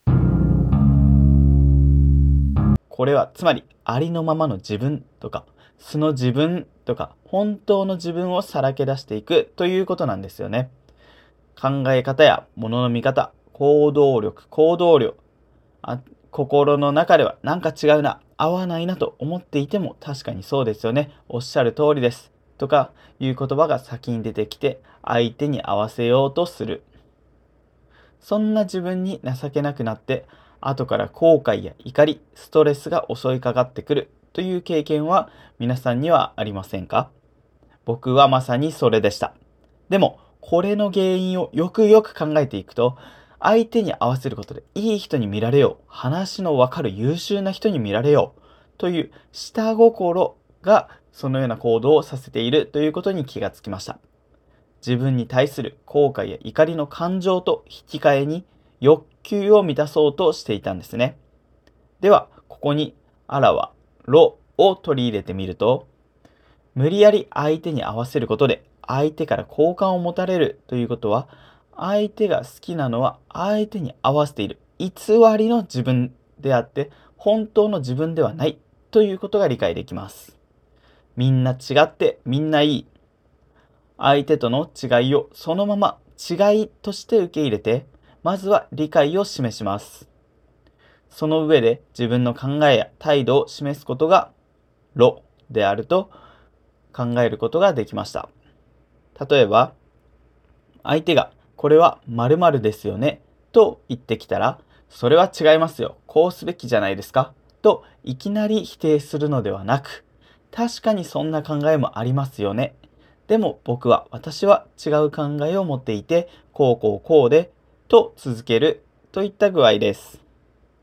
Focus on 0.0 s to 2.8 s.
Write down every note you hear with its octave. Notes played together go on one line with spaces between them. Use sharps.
B1 F#2 D#3 F3
C#2
C#2 G#2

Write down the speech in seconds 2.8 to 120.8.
これはつまりありのままの自分とか、素の自分とか、本当の自分をさらけ出していくということなんですよね。考え方や物の見方、行動力、行動量。心の中ではなんか違うな、合わないなと思っていても確かにそうですよね。おっしゃる通りです。とかいう言葉が先に出てきて相手に合わせようとする。そんな自分に情けなくなって後から後悔や怒り、ストレスが襲いかかってくるという経験は皆さんにはありませんか？僕はまさにそれでした。でも、これの原因をよくよく考えていくと、相手に合わせることでいい人に見られよう。話のわかる優秀な人に見られよう。という下心がそのような行動をさせているということに気がつきました。自分に対する後悔や怒りの感情と引き換えに欲求を満たそうとしていたんですね。では、ここにあらは、ろを取り入れてみると、無理やり相手に合わせることで相手から好感を持たれるということは相手が好きなのは相手に合わせている偽りの自分であって本当の自分ではないということが理解できます。みんな違ってみんないい。相手との違いをそのまま違いとして受け入れて、まずは理解を示します。その上で自分の考えや態度を示すことが、ロであると考えることができました。例えば、相手がこれは〇〇ですよねと言ってきたら、それは違いますよ。こうすべきじゃないですかといきなり否定するのではなく、確かにそんな考えもありますよね。でも僕は、私は違う考えを持っていて、こうこうこうで、と続けるといった具合です。